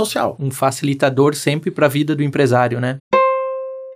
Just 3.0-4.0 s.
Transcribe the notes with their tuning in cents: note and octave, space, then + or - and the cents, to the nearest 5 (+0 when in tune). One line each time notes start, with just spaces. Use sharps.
C5 +10